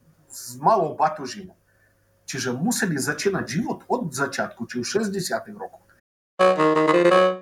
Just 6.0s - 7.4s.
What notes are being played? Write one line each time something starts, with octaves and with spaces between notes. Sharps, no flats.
F#3
D#3
D#3
D#3
F3
F3
F#3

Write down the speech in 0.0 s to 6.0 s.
s malou batožinou. Čiže museli začínať život od začiatku, či v 60. rokoch,